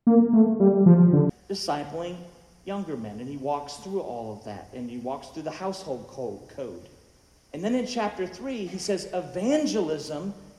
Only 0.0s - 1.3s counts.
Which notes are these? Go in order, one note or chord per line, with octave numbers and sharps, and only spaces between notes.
A#3
A3
G3
F3
D3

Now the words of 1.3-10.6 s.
discipling younger men. And he walks through all of that. And he walks through the household code. And then in chapter 3, he says evangelism